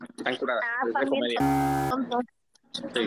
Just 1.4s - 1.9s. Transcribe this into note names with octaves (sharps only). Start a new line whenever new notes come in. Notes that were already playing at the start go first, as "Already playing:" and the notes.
Already playing: C#2 C#3